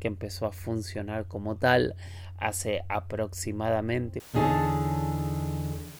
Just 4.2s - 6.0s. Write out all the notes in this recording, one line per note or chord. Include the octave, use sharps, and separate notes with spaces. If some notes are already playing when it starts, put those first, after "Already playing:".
E2 D3 D#4 G#4 C#5 A5